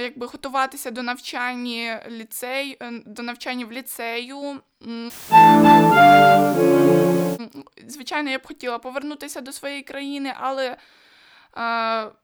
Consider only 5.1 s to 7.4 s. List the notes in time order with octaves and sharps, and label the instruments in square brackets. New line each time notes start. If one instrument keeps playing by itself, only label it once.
[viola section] E3 A3 D4 A5
A5
D3 G3 D4 F5
D3 F3 C#4